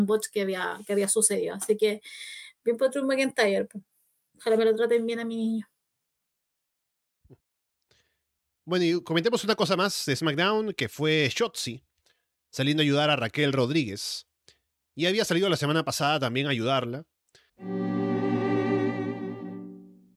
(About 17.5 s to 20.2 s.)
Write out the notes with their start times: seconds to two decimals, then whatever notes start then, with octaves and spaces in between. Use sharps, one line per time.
17.60 A#2 F#3 B3 D4 G4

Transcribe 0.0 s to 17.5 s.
bot que había que había sucedido. Así que bien por Drew McIntyre. Pues. Ojalá me lo traten bien a mi niño. Bueno, y comentemos una cosa más de SmackDown, que fue Shotzi, saliendo a ayudar a Raquel Rodríguez. Y había salido la semana pasada también a ayudarla.